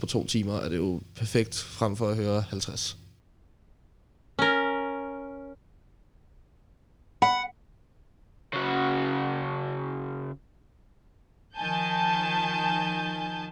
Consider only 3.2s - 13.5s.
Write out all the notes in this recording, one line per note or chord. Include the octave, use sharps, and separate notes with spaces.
C#4 A#4
F#5 B5
C#3 F#4
D#3 F3 G#5 A5 G6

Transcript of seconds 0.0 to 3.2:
på to timer, er det jo perfekt frem for at høre 50.